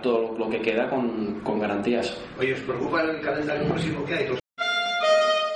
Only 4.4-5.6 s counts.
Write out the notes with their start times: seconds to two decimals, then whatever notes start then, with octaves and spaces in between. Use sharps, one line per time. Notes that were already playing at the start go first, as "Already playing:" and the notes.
4.60 F5
5.02 D#5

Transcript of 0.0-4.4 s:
todo lo que queda con, con garantías. Oye, ¿os preocupa el calendario próximo que hay? Dos